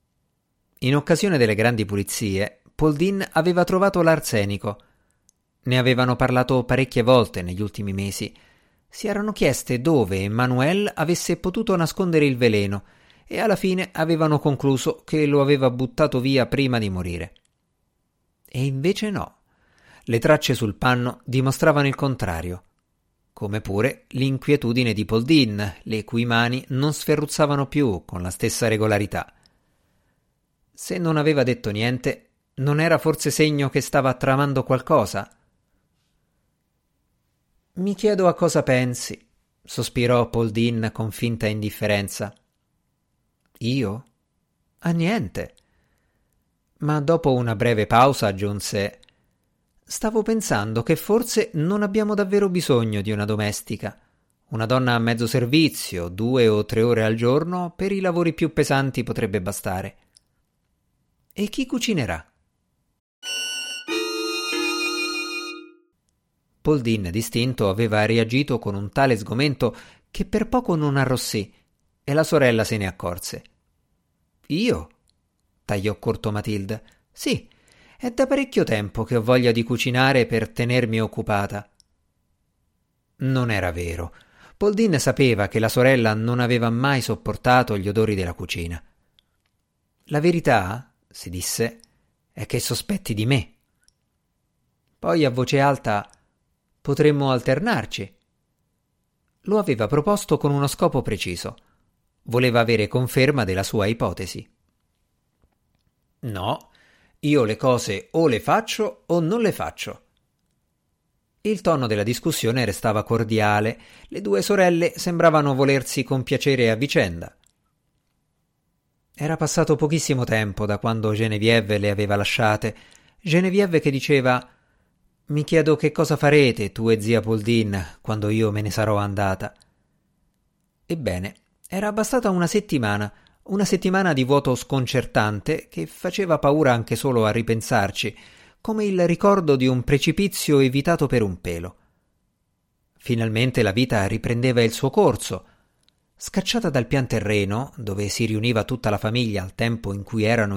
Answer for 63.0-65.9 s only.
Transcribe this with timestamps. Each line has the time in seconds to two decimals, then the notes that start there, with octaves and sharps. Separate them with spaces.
63.24 F#6 F7
63.88 E4 F4 A4 D#6 F6
64.52 D#4 F4 A#4